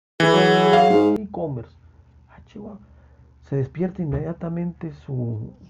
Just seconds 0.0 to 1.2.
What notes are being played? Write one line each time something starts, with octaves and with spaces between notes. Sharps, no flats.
E3 G#4
F#3
F5
G#2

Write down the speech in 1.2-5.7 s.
e-commerce? Ah, chihuahua. Se despierta inmediatamente su,